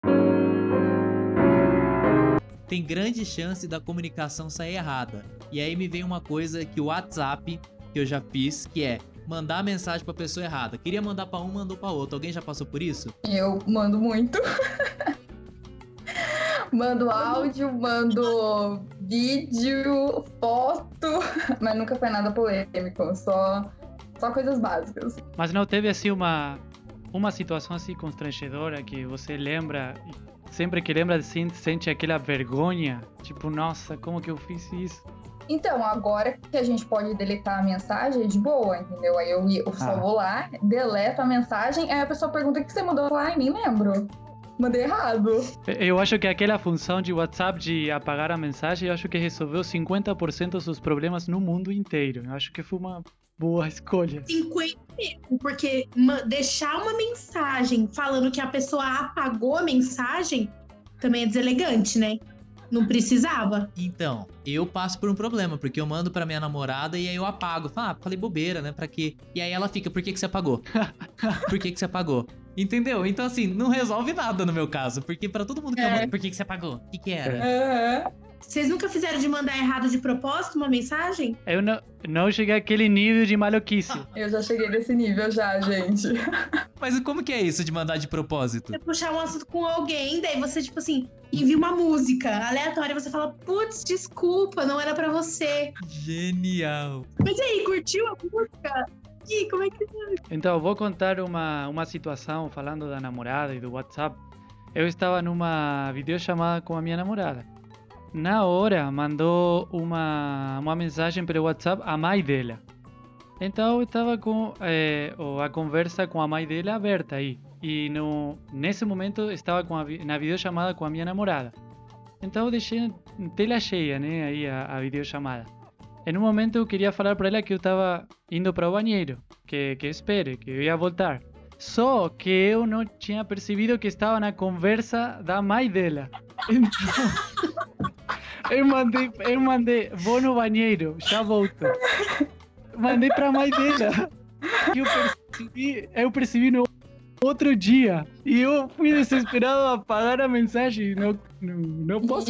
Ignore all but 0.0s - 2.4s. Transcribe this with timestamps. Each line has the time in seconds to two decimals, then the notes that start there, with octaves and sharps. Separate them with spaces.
0.03 G#2 F#3 A#3 C#4
0.70 G#2 F#3 C4
1.36 C2 A#2 F#3 C#4
2.03 C3 D#3 G#3 C4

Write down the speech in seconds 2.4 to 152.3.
Tem grande chance da comunicação sair errada. E aí me vem uma coisa que o WhatsApp, que eu já fiz, que é mandar mensagem pra pessoa errada. Queria mandar pra um, mandou pra outra. Alguém já passou por isso? Eu mando muito. mando áudio, mando vídeo, foto, mas nunca foi nada polêmico, só, só coisas básicas. Mas não teve assim uma uma situação assim constrangedora que você lembra sempre que lembra assim sente aquela vergonha, tipo, nossa, como que eu fiz isso? Então, agora que a gente pode deletar a mensagem, é de boa, entendeu? Aí eu, eu só Ah. vou lá, deleto a mensagem, aí a pessoa pergunta o que você mandou lá, e nem lembro. Mandei errado. Eu acho que aquela função de WhatsApp de apagar a mensagem, eu acho que resolveu 50% dos seus problemas no mundo inteiro. Eu acho que foi uma boa escolha. 50 mesmo, porque deixar uma mensagem falando que a pessoa apagou a mensagem também é deselegante, né? Não precisava. Então, eu passo por um problema, porque eu mando pra minha namorada e aí eu apago. Falo, ah, falei bobeira, né? Pra quê? E aí ela fica, por que, que você apagou? por que, que você apagou? Entendeu? Então, assim, não resolve nada no meu caso. Porque pra todo mundo que eu É. mando, por que, que você apagou? O que, que era? Aham. Vocês nunca fizeram de mandar errado de propósito uma mensagem? Eu não, não cheguei àquele nível de maluquice. Eu já cheguei nesse nível já, gente. Mas como que é isso de mandar de propósito? Você puxar um assunto com alguém, daí você, tipo assim, envia uma música aleatória, você fala, putz, desculpa, não era pra você. Genial. Mas aí, curtiu a música? E como é que Então, eu vou contar uma, uma situação falando da namorada e do WhatsApp. Eu estava numa videochamada com a minha namorada. Na hora, mandou uma, uma mensagem pelo WhatsApp à mãe dela. Então, eu estava com o- a conversa com a mãe dela aberta aí. E no, nesse momento, estava com a, na videochamada com a minha namorada. Então, eu deixei tela cheia, né, aí a, a videochamada. Em um momento, eu queria falar para ela que eu estava indo para o banheiro que, que espere, que eu ia voltar. Só que eu não tinha percebido que estava na conversa da mãe dela. Então, eu mandei, eu mandei, vou no banheiro, já volto. Mandei pra mãe dela. E eu percebi, eu percebi no outro dia. E eu fui desesperado a apagar a mensagem. Não, não, não posso.